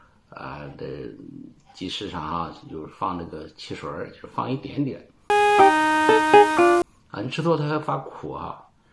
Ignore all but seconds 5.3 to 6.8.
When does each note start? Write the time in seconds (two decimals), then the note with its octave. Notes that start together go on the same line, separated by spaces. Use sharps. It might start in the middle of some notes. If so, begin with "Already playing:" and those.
Already playing: G#4
5.60 D#4 G4
6.09 A4
6.34 G#4
6.58 D4 F4